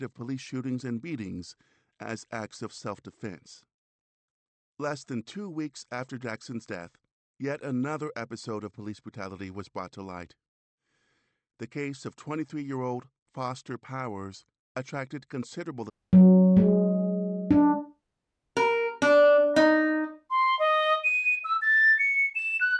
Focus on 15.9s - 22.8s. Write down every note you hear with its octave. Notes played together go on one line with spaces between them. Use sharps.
F#3
G#3
D4
A#4
D4
D#4
C6
D#5
D#7
E6
A6
C#7
E7
F#6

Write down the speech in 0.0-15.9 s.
of police shootings and beatings as acts of self defense. Less than two weeks after Jackson's death, yet another episode of police brutality was brought to light. The case of 23 year old Foster Powers attracted considerable